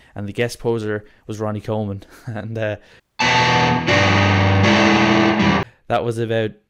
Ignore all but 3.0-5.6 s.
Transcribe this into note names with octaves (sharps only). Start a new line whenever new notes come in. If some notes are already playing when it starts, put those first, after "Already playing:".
E2 B2 B3 A5
G2 D4 F#4 D5
G#3 A3 D4 E4
E2 G2 G3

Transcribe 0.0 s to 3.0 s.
And the guest poser was Ronnie Coleman, and uh,